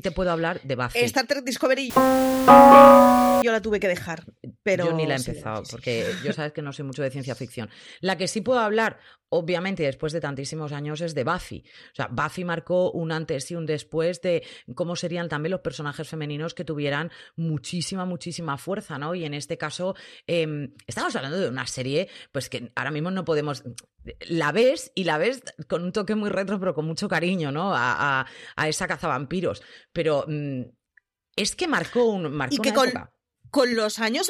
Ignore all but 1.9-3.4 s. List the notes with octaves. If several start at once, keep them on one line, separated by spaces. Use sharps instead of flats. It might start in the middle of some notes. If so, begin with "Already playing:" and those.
C4
B3 C#4
C#5 D5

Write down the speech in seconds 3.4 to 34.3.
yo la tuve que dejar, pero... Yo ni la he empezado, porque yo sabes que no soy mucho de ciencia ficción. La que sí puedo hablar, obviamente, después de tantísimos años, es de Buffy. O sea, Buffy marcó un antes y un después de cómo serían también los personajes femeninos que tuvieran muchísima, muchísima fuerza, ¿no? Y en este caso, em, estamos hablando de una serie, pues que ahora mismo no podemos... La ves y la ves con un toque muy retro, pero con mucho cariño, ¿no? A, a, esa cazavampiros. Pero... Mm, es que marcó, un, marcó una época con los años